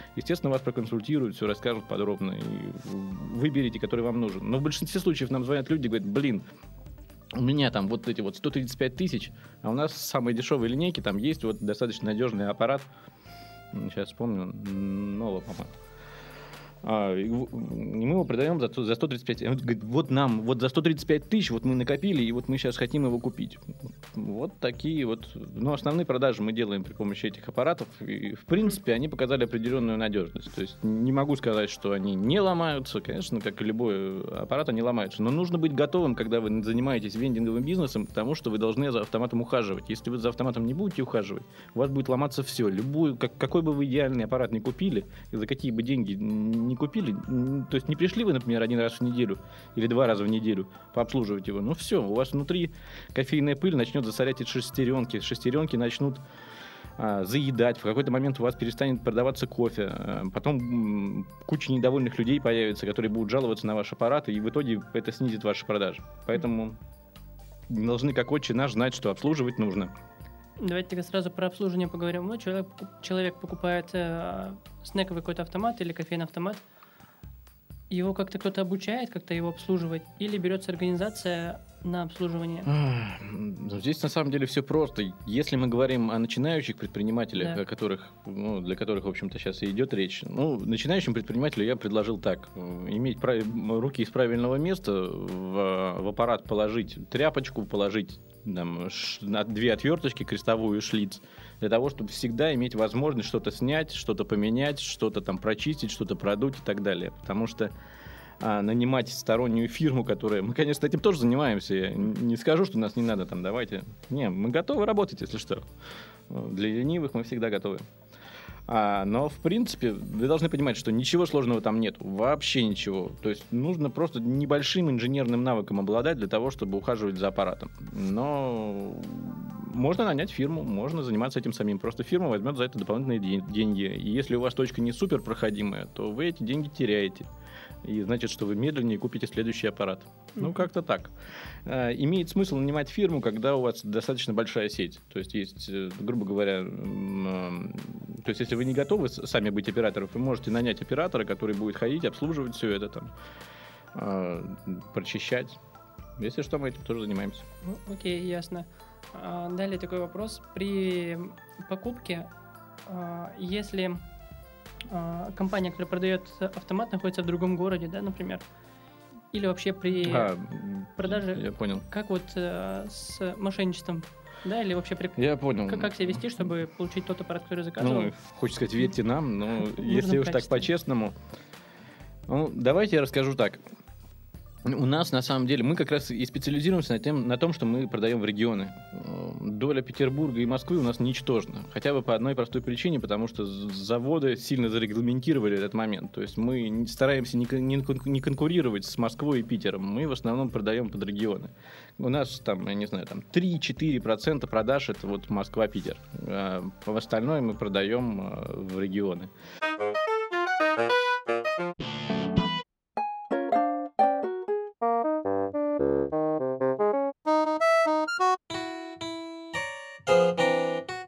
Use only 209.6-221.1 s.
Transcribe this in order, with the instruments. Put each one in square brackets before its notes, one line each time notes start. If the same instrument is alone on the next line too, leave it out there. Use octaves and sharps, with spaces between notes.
[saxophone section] D#4
G#2
D#5
A4
F4
F#5
D#4
A#2
B4
A#2
D#5
F3
[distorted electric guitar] D2 D4 [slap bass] A#2
[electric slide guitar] F#2 A3
[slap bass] E3 G3 B3 [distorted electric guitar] B4
[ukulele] G#5
C#4 F4 A#4 C#5
D4 C5 F5
C#4 C5 D5 G5
F#4 A#4
G#4
[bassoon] A#3
D#4
G2
D4
C#2
D#3
C3
C3
G#3
C#4
[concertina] D#4
D#4
E5
D#4
F6
F#4
[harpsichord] E4 F#4
E4
C#5 D5 A#5
F3 B3 G#4 C5 F5
E3 C4 D4 A#5 D6
F#4